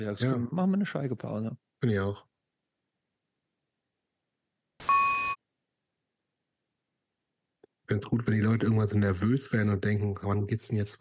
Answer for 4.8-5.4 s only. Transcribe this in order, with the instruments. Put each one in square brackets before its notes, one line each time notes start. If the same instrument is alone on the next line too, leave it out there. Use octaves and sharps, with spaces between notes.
[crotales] C#6